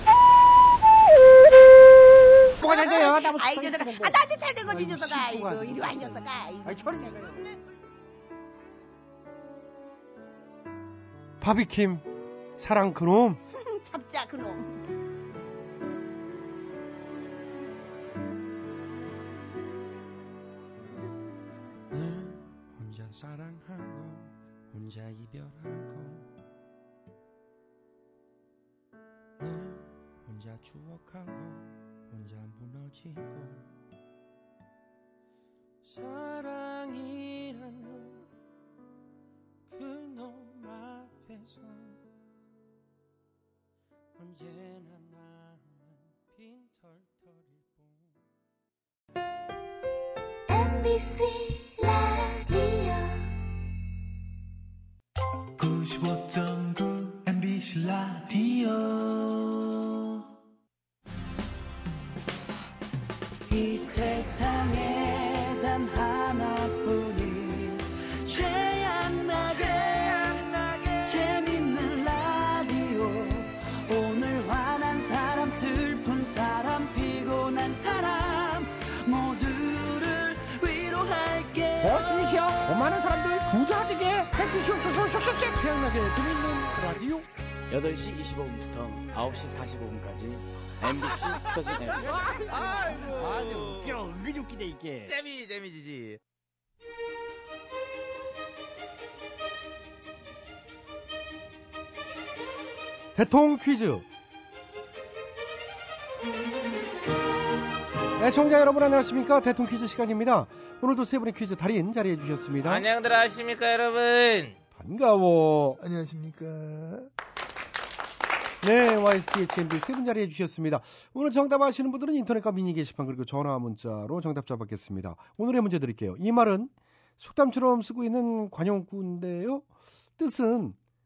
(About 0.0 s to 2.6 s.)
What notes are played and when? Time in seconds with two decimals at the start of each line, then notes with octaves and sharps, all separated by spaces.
0.07 A5
0.13 B5
0.82 A5
1.08 D#5
1.16 C5
1.45 D#5
1.51 C5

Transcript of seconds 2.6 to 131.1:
뭐가 잘 돼요? 나무 아이, 녀석아. 아, 나한테 잘된 거지, 녀석아. 아이고, 안 이리 와, 이 됐어요. 녀석아. 아니, 저리 바비킴, 사랑 그놈. 잡자 그놈. 늘 혼자 사랑하고 혼자 이별하고 늘 혼자 추억하고 혼자 무너지고 사랑이란 그 앞에서 언제나 나는 빈털터릴 뿐. MBC 라디오. 95.9 MBC 라디오. 이 세상에 단 하나 재밌는 라디오 오늘 화난 사람 슬픈 사람 피곤한 사람 모두를 위로할게 버스이시여 고마는 사람들 부자 되게 해주시옵소서 쏙쏙쏙 태양나게 재밌는 라디오 8시 25분부터 9시 45분까지 MBC 표준 FM 아주 웃겨 은근히 웃기네 이게 재미 재미지지. 대통 퀴즈 애청자 여러분 안녕하십니까 대통 퀴즈 시간입니다 오늘도 세 분의 퀴즈 달인 자리해 주셨습니다 안녕들 하십니까 여러분. 반가워 안녕하십니까. 네, YSTHMB 세분 자리해 주셨습니다. 오늘 정답 아시는 분들은 인터넷과 미니 게시판 그리고 전화 문자로 정답자 받겠습니다. 오늘의 문제 드릴게요. 이 말은 속담처럼 쓰고 있는 관용구인데요. 뜻은